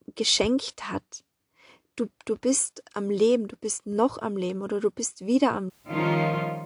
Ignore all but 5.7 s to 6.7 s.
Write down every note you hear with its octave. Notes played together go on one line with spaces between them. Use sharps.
D#3 F3 G3 C#4 D#4 F4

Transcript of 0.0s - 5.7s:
geschenkt hat, du, du bist am Leben, du bist noch am Leben oder du bist wieder am